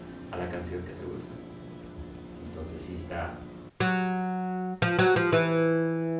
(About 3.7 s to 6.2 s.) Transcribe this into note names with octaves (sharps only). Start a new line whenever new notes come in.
F#3
F3
F#3
F3
E3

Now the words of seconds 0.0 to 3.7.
a la canción que te gusta. Entonces sí está,